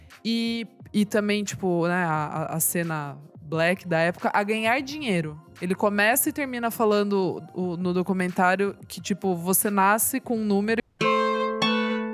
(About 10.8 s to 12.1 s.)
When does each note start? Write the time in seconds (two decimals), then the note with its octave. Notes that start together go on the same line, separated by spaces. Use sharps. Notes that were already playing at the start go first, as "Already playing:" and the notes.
11.01 A3 C5
11.62 A3 B4 A5 C#6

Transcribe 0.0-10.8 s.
e, e também, tipo, né, a, a cena black da época, a ganhar dinheiro. Ele começa e termina falando o- no documentário que, tipo, você nasce com um número